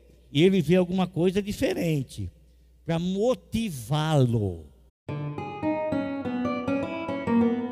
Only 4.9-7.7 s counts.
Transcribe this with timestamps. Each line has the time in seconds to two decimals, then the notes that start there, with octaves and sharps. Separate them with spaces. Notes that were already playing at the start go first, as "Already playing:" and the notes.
5.09 D3
5.38 G#4
5.63 D#4
5.92 C#4
6.25 B3
6.45 D5
6.68 C#4
6.83 E4
7.08 C#4
7.27 A#3
7.41 B3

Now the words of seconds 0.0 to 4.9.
e ele vê alguma coisa diferente para motivá-lo.